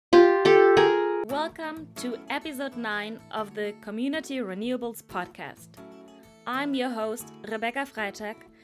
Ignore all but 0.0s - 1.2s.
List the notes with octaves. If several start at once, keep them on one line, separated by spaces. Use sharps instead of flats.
F4 G4
G4 A4
G#4 A#4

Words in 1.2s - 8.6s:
Welcome to episode 9 of the Community Renewables podcast. I'm your host, Rebecca Freitag,